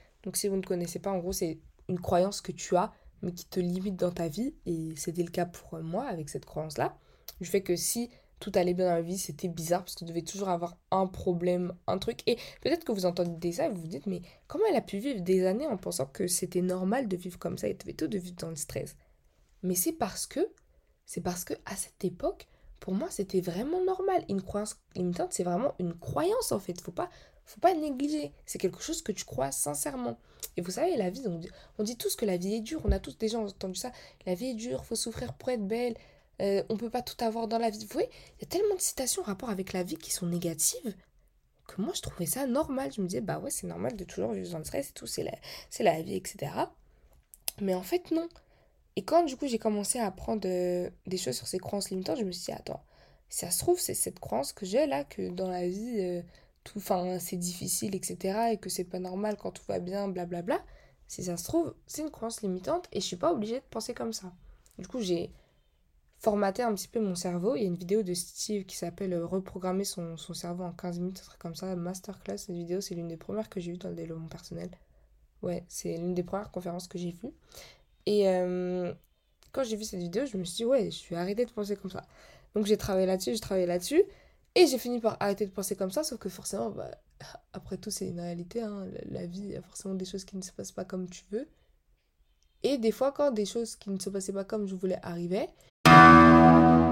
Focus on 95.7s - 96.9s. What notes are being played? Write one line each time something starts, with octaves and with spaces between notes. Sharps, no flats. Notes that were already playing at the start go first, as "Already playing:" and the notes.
E2